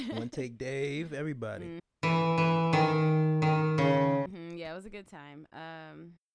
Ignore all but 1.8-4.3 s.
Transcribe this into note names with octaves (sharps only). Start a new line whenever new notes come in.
E3
E3
D#3
D#3
C#3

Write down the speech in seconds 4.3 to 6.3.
hmm Yeah, it was a good time. Um,